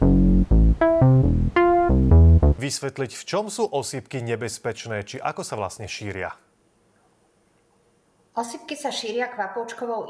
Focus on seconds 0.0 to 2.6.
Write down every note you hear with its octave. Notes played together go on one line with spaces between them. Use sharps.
F#1
A1
E4
C3
E1
F4
C2
E2
D2